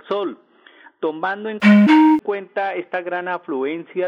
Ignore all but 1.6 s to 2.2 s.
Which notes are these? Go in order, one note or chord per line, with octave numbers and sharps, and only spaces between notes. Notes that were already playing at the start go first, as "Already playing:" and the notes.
G#3
D#4